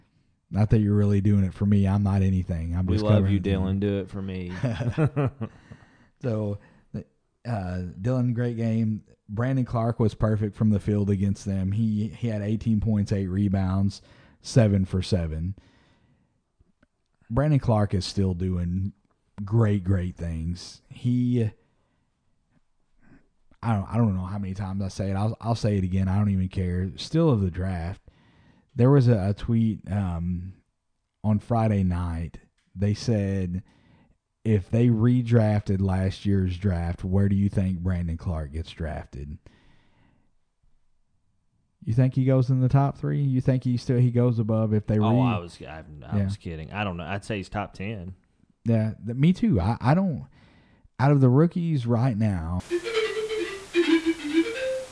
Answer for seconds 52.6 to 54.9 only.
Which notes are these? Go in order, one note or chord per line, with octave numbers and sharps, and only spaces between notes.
F4
A#4
A4
G4
A4
A4
F4
G4
F4
D4
E4
E4
D4
D4
E4
A#4
C5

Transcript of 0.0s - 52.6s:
Not that you're really doing it for me. I'm not anything. I'm just. We love you. Dillon. Do it for me. So, uh, Dillon, great game. Brandon Clarke was perfect from the field against them. He he had 18 points, eight rebounds, seven for seven. Brandon Clarke is still doing great, great things. He, I don't, I don't know how many times I say it. I'll, I'll say it again. I don't even care. Still of the draft. There was a, a tweet um, on Friday night. They said if they redrafted last year's draft, where do you think Brandon Clarke gets drafted? You think he goes in the top three? You think he still he goes above if they oh, re? oh, I was I, I Yeah. was kidding. I don't know. I'd say he's top ten. yeah, th- me too. I, I don't. Out of the rookies right now,